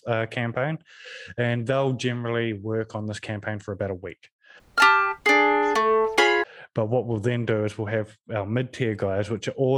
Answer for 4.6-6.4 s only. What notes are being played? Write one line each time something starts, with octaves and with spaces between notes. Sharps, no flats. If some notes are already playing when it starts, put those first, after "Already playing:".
G4 A5 F6
D4 G#4
A3
F4 G#4 C#5 B5